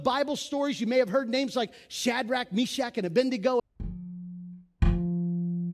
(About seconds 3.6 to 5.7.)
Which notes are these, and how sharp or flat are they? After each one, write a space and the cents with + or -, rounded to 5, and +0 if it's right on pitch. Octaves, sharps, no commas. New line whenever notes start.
F3 +30
F3 -10